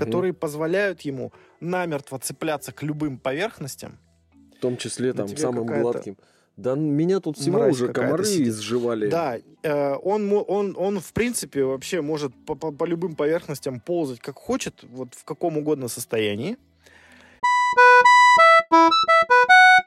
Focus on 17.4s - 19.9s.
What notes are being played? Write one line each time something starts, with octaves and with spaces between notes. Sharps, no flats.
B5
B4
B5
E5
E4
E6
E5
B4
F#5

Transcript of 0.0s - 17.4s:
которые позволяют ему намертво цепляться к любым поверхностям. В том числе там самым гладким. Да меня тут всего мразь уже комары сидит. изживали. Да, э, он, он, он в принципе вообще может по, по- по любым поверхностям ползать как хочет, вот в каком угодно состоянии.